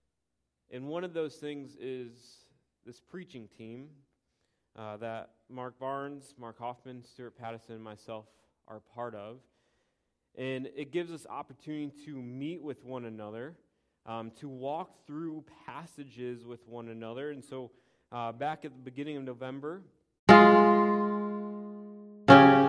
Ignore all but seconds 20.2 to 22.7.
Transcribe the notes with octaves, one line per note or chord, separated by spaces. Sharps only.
G#3 F4
C#3 C#4 G4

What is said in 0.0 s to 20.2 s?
And one of those things is this preaching team uh, that Mark Barnes, Mark Hoffman, Stuart Pattison, and myself are part of. And it gives us opportunity to meet with one another, um, to walk through passages with one another. And so, uh, back at the beginning of November,